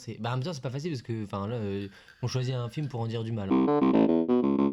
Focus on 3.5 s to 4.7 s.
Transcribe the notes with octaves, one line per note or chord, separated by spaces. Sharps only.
C2
D3
C2
A1
E2
B2
C#2
C#2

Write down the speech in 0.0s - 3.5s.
c'est- Bah, en même temps, c'est pas facile parce que enfin, là, euh, on choisit un film pour en dire du mal.